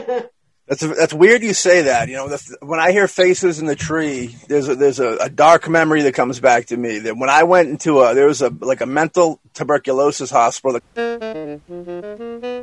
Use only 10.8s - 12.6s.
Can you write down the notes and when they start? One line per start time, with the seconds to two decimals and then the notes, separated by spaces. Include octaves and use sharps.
10.97 A#3
11.21 A3
11.34 D#3
11.45 D3
11.70 F3
11.86 F3
12.02 G#3
12.19 A#3
12.43 B3